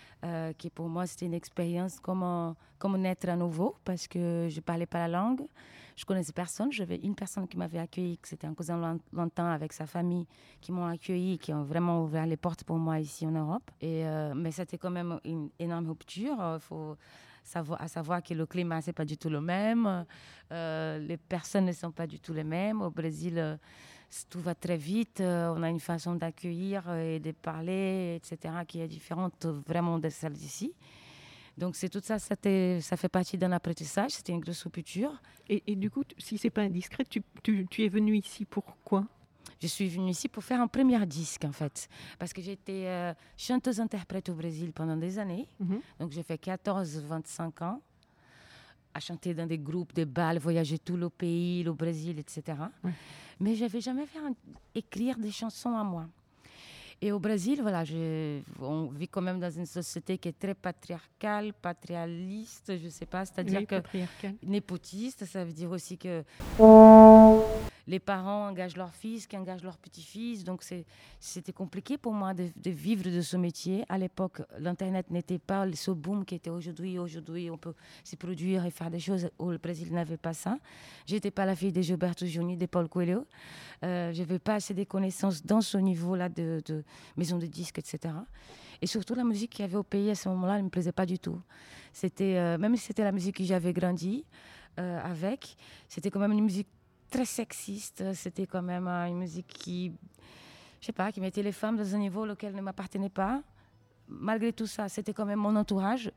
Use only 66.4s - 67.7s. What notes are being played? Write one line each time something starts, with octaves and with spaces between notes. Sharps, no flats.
A3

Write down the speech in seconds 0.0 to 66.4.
qui pour moi c'était une expérience comme comme naître à nouveau parce que je parlais pas la langue, je connaissais personne, j'avais une personne qui m'avait accueilli, c'était un cousin longtemps avec sa famille qui m'ont accueilli, qui ont vraiment ouvert les portes pour moi ici en Europe. Et, euh, mais c'était quand même une énorme rupture. Il euh, faut savoir, à savoir que le climat, c'est pas du tout le même. Euh, les personnes ne sont pas du tout les mêmes. Au Brésil, tout va très vite. on a une façon d'accueillir et de parler, etc., qui est différente vraiment de celle d'ici. Donc c'est tout ça, ça, fait partie d'un apprentissage, c'était une grosse rupture. Et, du coup, si c'est pas indiscret, tu es venu ici pourquoi je suis venue ici pour faire un premier disque, en fait. Parce que j'étais euh, chanteuse-interprète au Brésil pendant des années. Mhm. Donc, j'ai fait 14-25 ans à chanter dans des groupes, des balles, voyager tout le pays, le Brésil, etc. Mais je n'avais jamais fait écrire des chansons à moi. Et au Brésil, voilà, on vit quand même dans une société qui est très patriarcale, patrialiste, je ne sais pas, c'est-à-dire que népotiste, ça veut dire aussi que